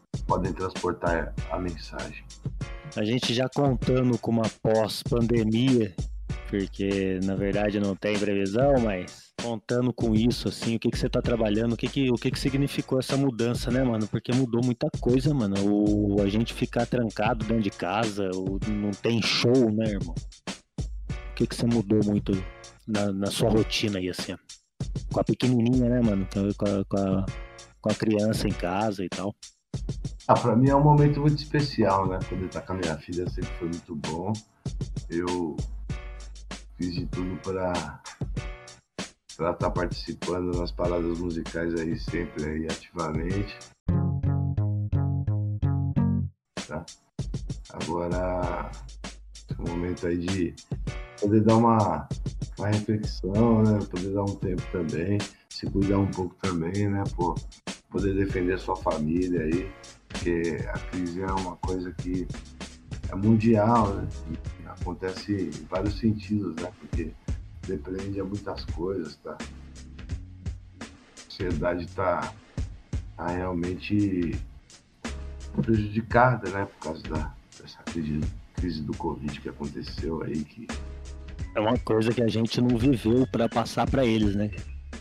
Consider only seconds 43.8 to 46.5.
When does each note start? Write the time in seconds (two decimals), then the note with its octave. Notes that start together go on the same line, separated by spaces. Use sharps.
43.88 F#2 C#3 F3
44.23 F#2 C#3
44.57 G#2
44.92 F#2 C#3
45.27 G#2
45.62 F#2 C#3
45.96 F#2 C#3 F#3 A#3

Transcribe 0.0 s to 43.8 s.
podem transportar a mensagem. A gente já contando com uma pós-pandemia, porque na verdade não tem previsão, mas contando com isso, assim, o que que você tá trabalhando, o que que, o que que significou essa mudança, né, mano? Porque mudou muita coisa, mano. O, a gente ficar trancado dentro de casa, o, não tem show, né, irmão? O que que você mudou muito na, na sua rotina aí, assim? Com a pequenininha, né, mano? Com a, com a, com a criança em casa e tal. Ah, pra mim é um momento muito especial, né? Poder estar com a minha filha sempre foi muito bom. Eu fiz de tudo para para estar tá participando nas paradas musicais aí sempre aí ativamente,